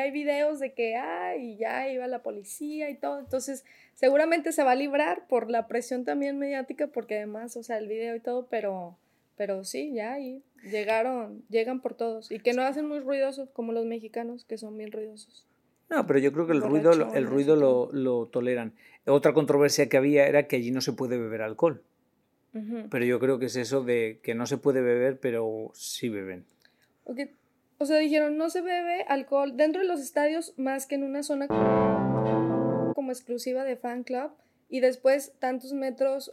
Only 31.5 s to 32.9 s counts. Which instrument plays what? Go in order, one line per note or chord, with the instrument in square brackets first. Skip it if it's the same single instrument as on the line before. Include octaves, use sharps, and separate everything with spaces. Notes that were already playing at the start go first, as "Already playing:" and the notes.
Already playing: [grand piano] C2 [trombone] A2
[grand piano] C3 G3
C2
C3 G3
[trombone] A2 [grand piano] C3
[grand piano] F3 A#3 E4
[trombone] A2 [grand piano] C3
[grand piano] F3 A#3 E4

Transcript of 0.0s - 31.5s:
hay videos de que ay ya iba la policía y todo entonces seguramente se va a librar por la presión también mediática porque además o sea el video y todo pero pero sí, ya ahí llegaron, llegan por todos. Y que no hacen muy ruidosos como los mexicanos, que son bien ruidosos. No, pero yo creo que el ruido, el ruido lo, lo, toleran. Otra controversia que había era que allí no se puede beber alcohol. Pero yo creo que es eso de que no se puede beber, pero sí beben. O sea, dijeron, no se bebe alcohol dentro de los estadios más que en una zona